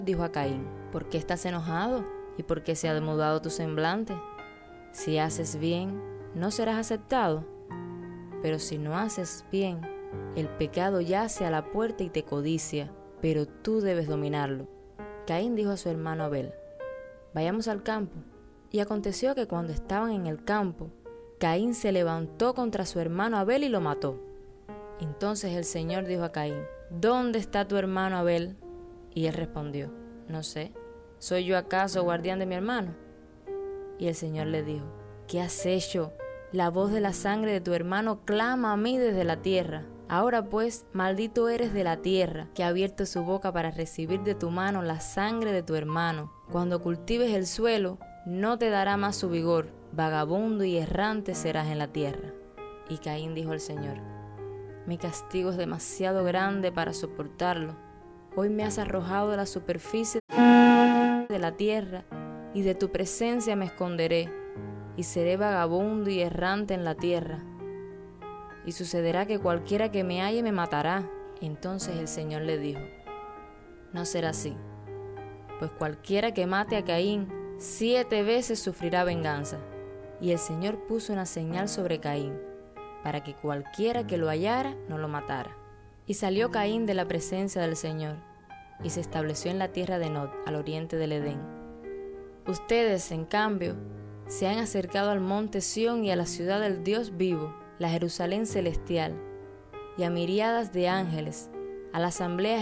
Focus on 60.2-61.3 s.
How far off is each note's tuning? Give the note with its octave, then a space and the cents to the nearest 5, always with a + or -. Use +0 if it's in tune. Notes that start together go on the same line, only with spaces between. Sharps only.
B3 -40 G#5 +0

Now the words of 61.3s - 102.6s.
de la tierra, y de tu presencia me esconderé, y seré vagabundo y errante en la tierra y sucederá que cualquiera que me halle me matará. Entonces el Señor le dijo, no será así, pues cualquiera que mate a Caín siete veces sufrirá venganza. Y el Señor puso una señal sobre Caín, para que cualquiera que lo hallara no lo matara. Y salió Caín de la presencia del Señor, y se estableció en la tierra de Nod, al oriente del Edén. Ustedes, en cambio, se han acercado al monte Sión y a la ciudad del Dios vivo, la Jerusalén celestial, y a miriadas de ángeles, a la Asamblea